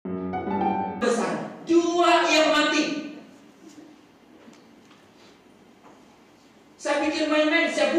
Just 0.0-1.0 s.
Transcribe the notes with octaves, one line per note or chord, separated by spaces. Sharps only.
F#2
F#5
G3 A5
G5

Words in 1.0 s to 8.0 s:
besar. Dua yang mati. Saya pikir main-main, saya